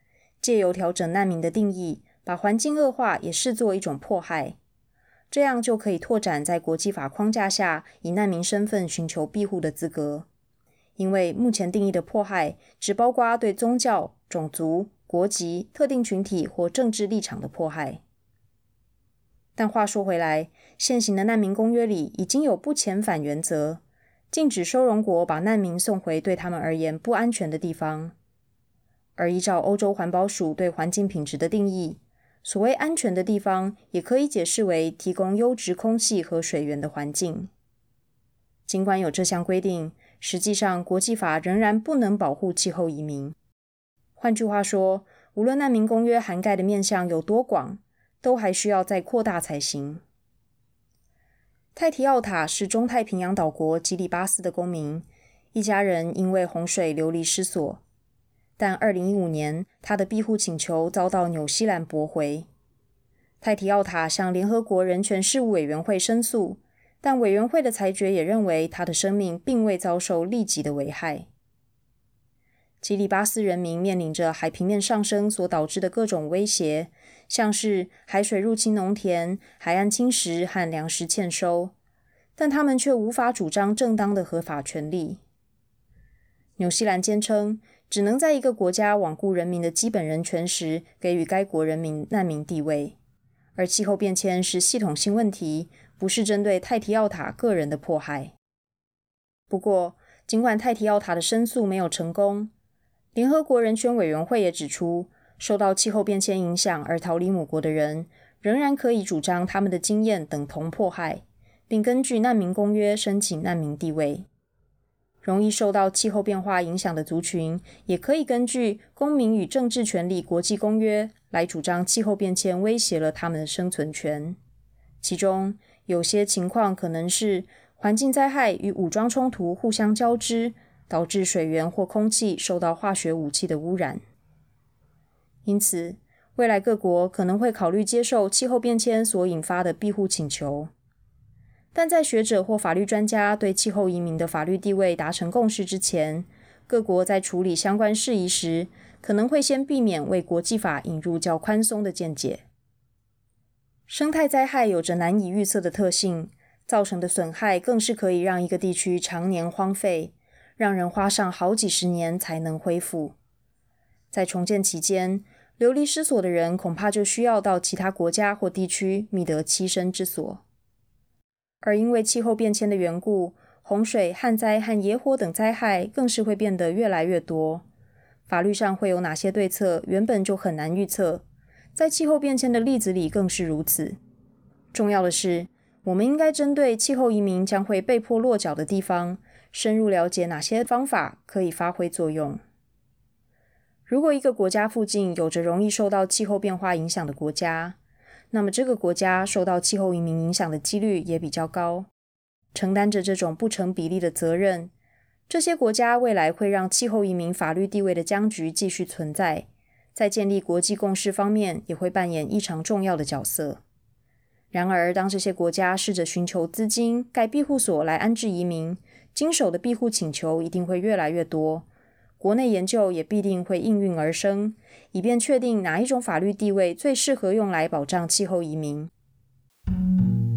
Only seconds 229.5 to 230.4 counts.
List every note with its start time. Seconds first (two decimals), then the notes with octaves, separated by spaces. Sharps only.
229.67 F#3
229.98 A#2